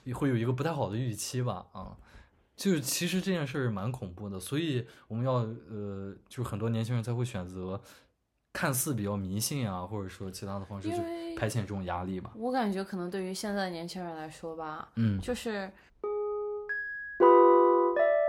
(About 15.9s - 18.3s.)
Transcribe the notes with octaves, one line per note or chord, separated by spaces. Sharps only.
G#4
G#6
F4 G4 B4 B5 D#6
D5 E5